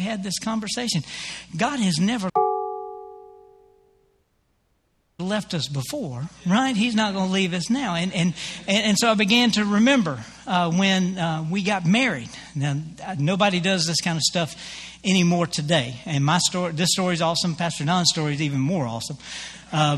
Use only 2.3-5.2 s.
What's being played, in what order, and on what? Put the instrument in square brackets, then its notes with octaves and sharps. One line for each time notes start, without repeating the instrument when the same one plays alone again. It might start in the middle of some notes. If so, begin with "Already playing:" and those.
[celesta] G4 A4 F#5 G#5 D6